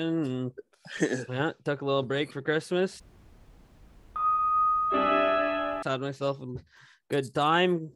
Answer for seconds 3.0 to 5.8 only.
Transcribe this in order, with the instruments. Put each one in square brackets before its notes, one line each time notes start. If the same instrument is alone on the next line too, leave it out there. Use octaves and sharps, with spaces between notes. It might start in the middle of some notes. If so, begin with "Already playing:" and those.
[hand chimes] D#6
[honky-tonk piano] G3 D4 [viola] E5 G#5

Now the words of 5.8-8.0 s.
Had myself a good time.